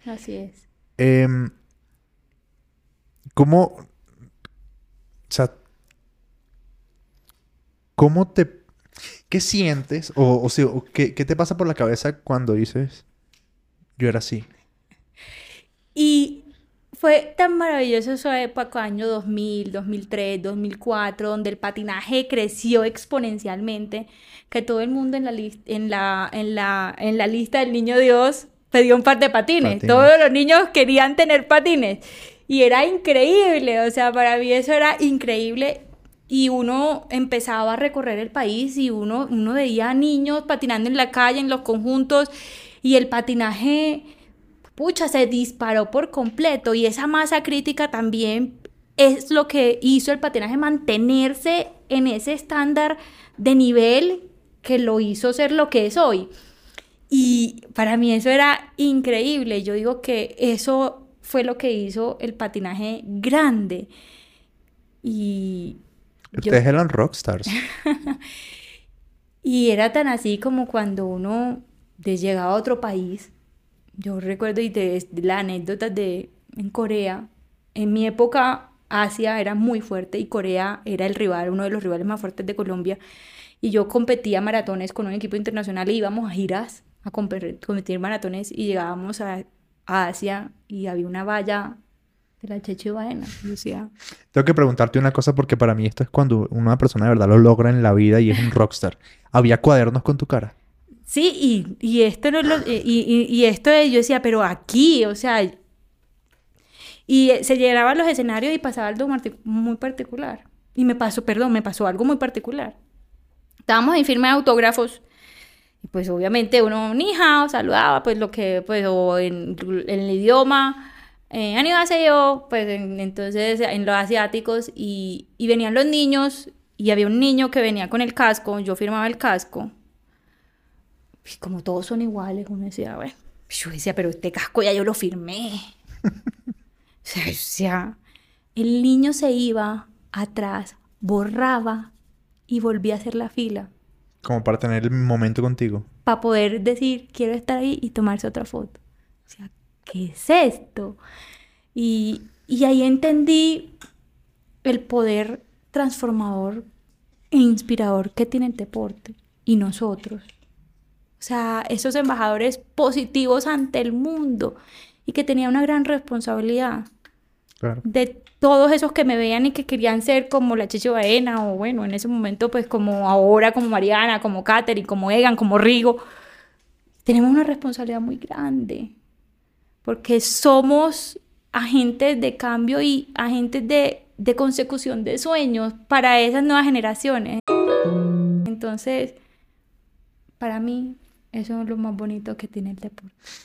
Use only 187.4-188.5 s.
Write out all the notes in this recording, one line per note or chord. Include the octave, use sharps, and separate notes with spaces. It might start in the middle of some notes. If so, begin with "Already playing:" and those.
E4 F#4 G#4 D#5 D#6
B4 C#5 D5
F3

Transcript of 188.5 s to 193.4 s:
Entonces, para mí, eso es lo más bonito que tiene el deporte.